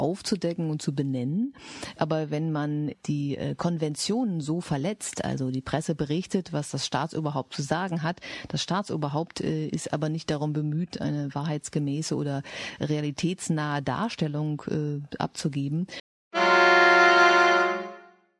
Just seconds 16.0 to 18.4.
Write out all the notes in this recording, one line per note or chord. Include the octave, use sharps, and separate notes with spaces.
F#3 G#3 F4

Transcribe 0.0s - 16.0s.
aufzudecken und zu benennen. Aber wenn man die äh, Konventionen so verletzt, also die Presse berichtet, was das Staatsoberhaupt zu sagen hat, das Staatsoberhaupt äh, ist aber nicht darum bemüht, eine wahrheitsgemäße oder realitätsnahe Darstellung äh, abzugeben,